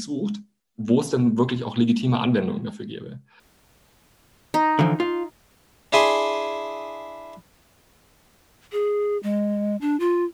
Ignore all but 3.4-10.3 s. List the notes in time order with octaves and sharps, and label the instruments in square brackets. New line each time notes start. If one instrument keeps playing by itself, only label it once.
[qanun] D#4
[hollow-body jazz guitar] D3 E3 F3
F4
[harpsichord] D4 E4 G#4 E5 G#5 C6
[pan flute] G#4
G#3
D4
F4